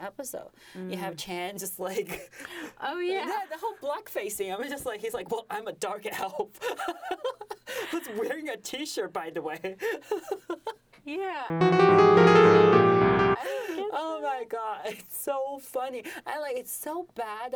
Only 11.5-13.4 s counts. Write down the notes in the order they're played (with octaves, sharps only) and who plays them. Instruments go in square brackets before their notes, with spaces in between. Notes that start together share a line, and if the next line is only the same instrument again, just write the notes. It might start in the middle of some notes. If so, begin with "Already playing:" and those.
Already playing: [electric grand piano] E3
F3 F#4
F#4
G4
G#2
G#4
F3 A#4
G#4
A4
G#2
G#4
A#2 G4
C2
G4